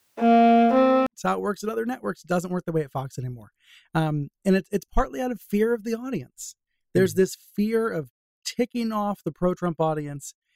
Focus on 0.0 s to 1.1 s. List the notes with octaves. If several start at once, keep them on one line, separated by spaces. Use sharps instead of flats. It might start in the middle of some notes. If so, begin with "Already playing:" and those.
A#3
C4